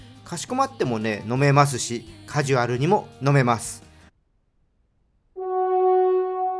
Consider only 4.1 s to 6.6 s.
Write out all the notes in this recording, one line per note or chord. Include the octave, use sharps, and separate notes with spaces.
F#4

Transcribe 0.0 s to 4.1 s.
かしこまってもね飲めますしカジュアルにも飲めます。